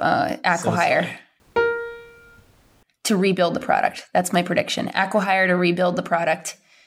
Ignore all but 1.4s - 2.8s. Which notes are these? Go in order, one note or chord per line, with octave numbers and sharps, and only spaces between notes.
A#4